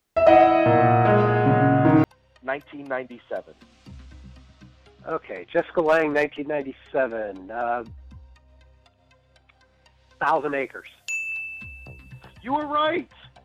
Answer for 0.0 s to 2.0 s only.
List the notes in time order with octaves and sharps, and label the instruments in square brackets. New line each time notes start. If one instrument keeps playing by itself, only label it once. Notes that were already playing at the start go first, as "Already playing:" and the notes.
[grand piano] E5
E4 D#5 F#5
A#2
G#3
C#3
D#3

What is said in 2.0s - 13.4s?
1997. Okay, Jessica Lange, 1997. Uh, Thousand Acres. You were right.